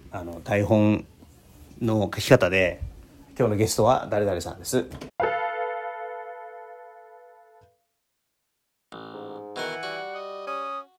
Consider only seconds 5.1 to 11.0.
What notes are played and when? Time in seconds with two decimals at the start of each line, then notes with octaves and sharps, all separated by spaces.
5.20 A4 B4 F5
8.92 A1
9.13 G#2
9.56 B2 D#3 E3 A#4 F#5
9.83 G3 F#4
10.15 D#5
10.47 C#4 D#6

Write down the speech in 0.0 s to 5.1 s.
あの台本の書き方で「今日のゲストは誰々さんです」